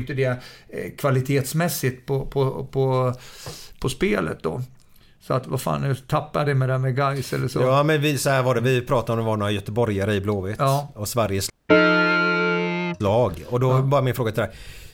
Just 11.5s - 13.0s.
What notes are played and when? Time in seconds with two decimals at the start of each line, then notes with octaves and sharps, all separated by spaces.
11.70 F3 D#4 A4 F6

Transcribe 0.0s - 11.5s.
inte det eh, kvalitetsmässigt på, på, på, på spelet då. Så att vad fan, nu tappade det med det med guys eller så. Ja men vi, så här var det. Vi pratade om det var några göteborgare i Blåvitt. Ja. Och Sveriges